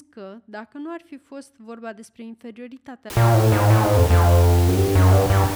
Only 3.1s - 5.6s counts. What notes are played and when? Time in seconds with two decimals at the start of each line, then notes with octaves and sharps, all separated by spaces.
3.17 A#2
3.34 A2
3.52 G#2
3.70 A2
3.83 G#2
3.97 F2
4.10 F2
4.68 F#2
4.77 G2
4.95 F#2
5.12 G2
5.30 G2